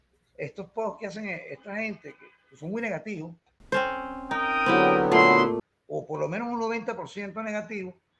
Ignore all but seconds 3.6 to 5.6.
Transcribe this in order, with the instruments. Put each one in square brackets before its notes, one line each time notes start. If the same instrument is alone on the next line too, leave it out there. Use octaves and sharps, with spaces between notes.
[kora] C4 C#4 C5
[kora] D#4 [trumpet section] A#4 G5 D#6
[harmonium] D3 F#3 B3 [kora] C4 E4 G4
[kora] A#2 A3 [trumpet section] E4 C6